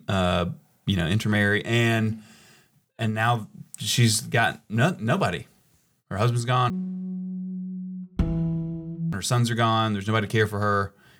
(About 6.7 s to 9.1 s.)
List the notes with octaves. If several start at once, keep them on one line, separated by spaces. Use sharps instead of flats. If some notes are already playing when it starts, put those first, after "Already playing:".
Already playing: F#3
E3